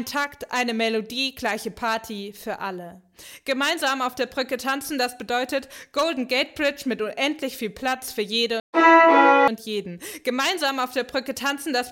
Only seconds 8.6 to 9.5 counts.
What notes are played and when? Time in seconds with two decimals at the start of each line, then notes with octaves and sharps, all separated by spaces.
8.75 E4 B5
9.09 C#4 B4